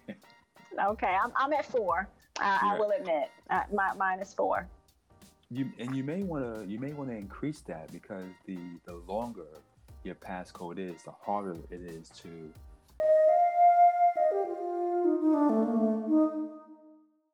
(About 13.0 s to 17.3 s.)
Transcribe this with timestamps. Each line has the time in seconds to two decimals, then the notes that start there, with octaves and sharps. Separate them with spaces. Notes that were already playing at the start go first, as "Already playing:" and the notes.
Already playing: D#5
13.29 F5
14.17 D#5
14.31 G4
14.46 F4
15.05 D#4
15.20 D#4
15.34 D4
15.50 A3
15.64 A#3
15.78 A3
16.08 D#4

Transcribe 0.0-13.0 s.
okay, I'm I'm at four. I, yeah. I will admit, uh, my mine is four. You and you may want to you may want to increase that because the the longer your passcode is, the harder it is to